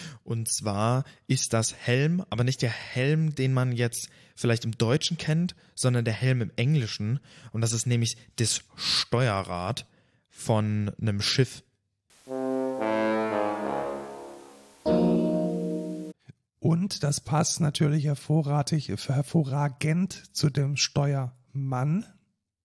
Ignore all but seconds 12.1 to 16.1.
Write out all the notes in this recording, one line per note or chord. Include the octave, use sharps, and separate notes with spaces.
C3
A2
G#2
C#2
F3 F#3 A#3 D#4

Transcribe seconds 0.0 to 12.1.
und zwar ist das Helm, aber nicht der Helm, den man jetzt vielleicht im Deutschen kennt, sondern der Helm im Englischen und das ist nämlich das Steuerrad von einem Schiff.